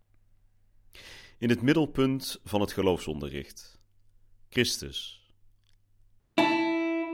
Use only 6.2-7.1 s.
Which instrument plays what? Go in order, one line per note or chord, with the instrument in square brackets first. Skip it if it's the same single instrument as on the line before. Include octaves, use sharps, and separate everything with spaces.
[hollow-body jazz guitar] E4 A5